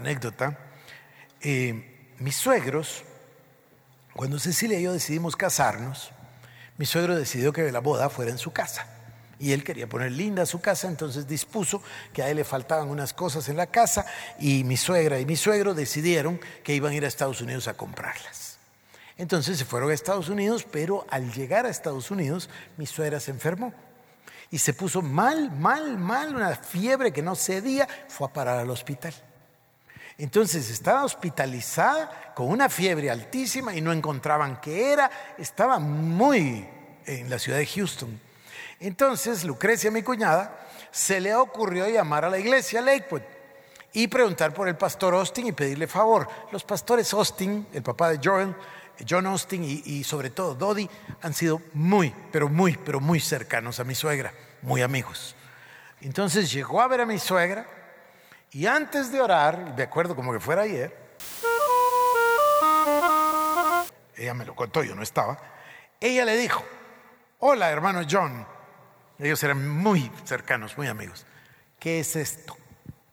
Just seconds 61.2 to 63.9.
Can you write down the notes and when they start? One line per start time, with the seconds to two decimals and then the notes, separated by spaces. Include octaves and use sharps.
61.44 A#4
61.60 D5
61.68 B4
61.91 B4
62.15 A#4
62.38 D5
62.62 D#4
62.85 D4
63.01 F4
63.08 D#4
63.32 D#4
63.56 F4
63.63 D#4
63.70 F4